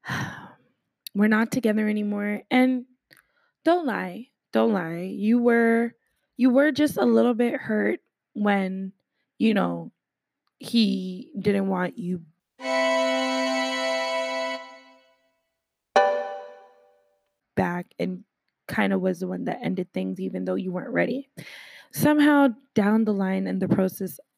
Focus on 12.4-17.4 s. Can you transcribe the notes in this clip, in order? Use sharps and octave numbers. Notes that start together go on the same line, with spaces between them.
C4 E5 B5 F#6 C#7
B4 D5 G5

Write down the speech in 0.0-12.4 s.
we're not together anymore. And don't lie, don't lie. You were you were just a little bit hurt when, you know, he didn't want you